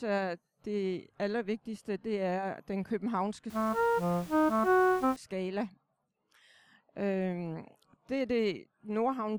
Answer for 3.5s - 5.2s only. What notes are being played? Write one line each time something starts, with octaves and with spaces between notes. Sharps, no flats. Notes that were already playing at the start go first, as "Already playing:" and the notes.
A3
A#4
F3
D#4
A3
F#4
C4